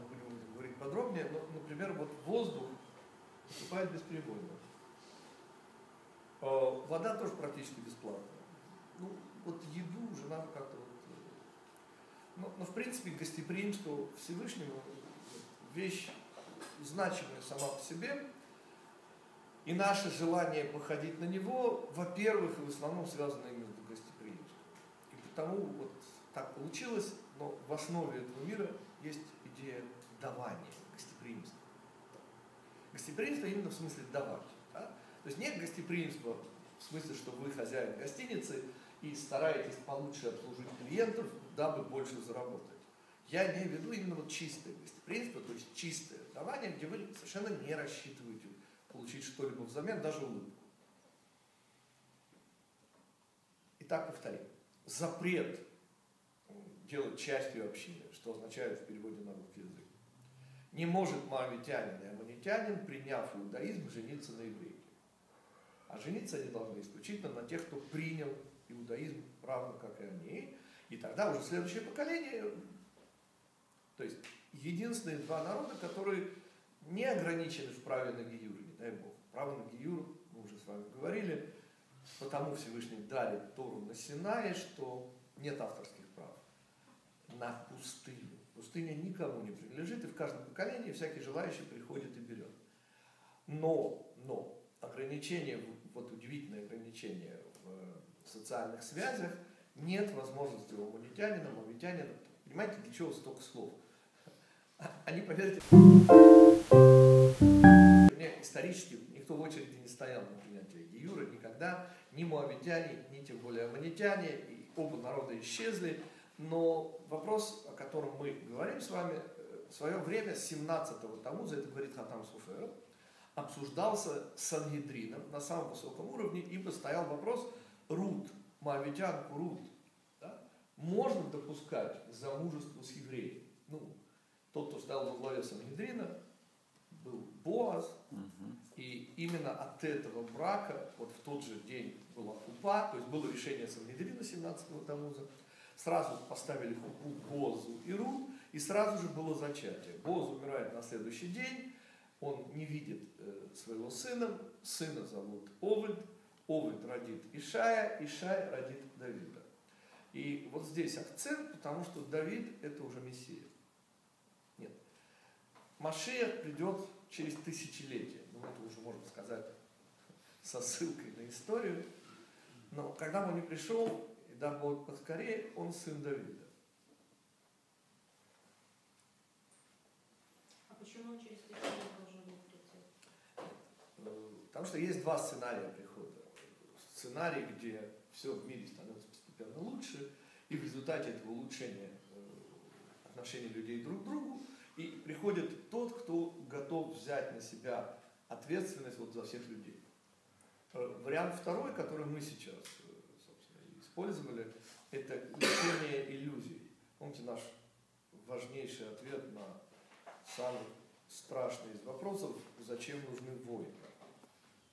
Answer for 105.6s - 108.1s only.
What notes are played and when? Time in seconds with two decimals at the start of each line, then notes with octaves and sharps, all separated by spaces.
105.72 A#2 E3 F#3 G3 F4 F#4
106.09 D#4 E4 A4 C5 F5
106.71 C3 G4 C5
107.40 C2 G2 D4
107.64 E2 C#3 F#3 D4 G5 G#6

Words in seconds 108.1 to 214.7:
мне, исторически никто в очереди не стоял на принятие Гиюра никогда, ни муавитяне, ни тем более аммонитяне, и оба народа исчезли. Но вопрос, о котором мы говорим с вами, э, в свое время, с 17-го Тамуза, это говорит Хатам Суфер, обсуждался с Сангидрином на самом высоком уровне, ибо стоял вопрос Рут, Моавитянку Рут, да, можно допускать к замужеству с евреем. Ну, тот, кто стоял во главе Сангидрина, был Боаз, угу. и именно от этого брака, вот в тот же день была хупа, то есть было решение Сангидрина 17-го Тамуза, сразу поставили хупу Бозу и Рут, и сразу же было зачатие. Боз умирает на следующий день, он не видит э, своего сына, сына зовут Овид, Овид родит Ишая, Ишай родит Давида. И вот здесь акцент, потому что Давид это уже Мессия. Машия придет через тысячелетия. Ну, это уже можно сказать со ссылкой на историю. Но когда он не пришел, и да будет поскорее, он сын Давида. А почему он через тысячелетия должен был прийти? Э, потому что есть два сценария прихода. Сценарий, где все в мире становится постепенно лучше, и в результате этого улучшения э, отношений людей друг к другу, и приходит тот, кто готов взять на себя ответственность вот за всех людей. Э, вариант второй, который мы сейчас собственно, использовали, это лечение иллюзий. Помните наш важнейший ответ на самый страшный из вопросов, зачем нужны войны.